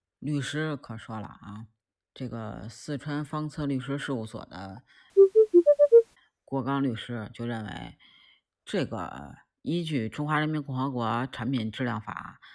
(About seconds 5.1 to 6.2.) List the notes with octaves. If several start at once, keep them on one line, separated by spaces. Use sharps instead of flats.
G4
A4
F4
D5
D5
A#4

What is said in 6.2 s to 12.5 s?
郭刚律师就认为，这个依据《中华人民共和国产品质量法》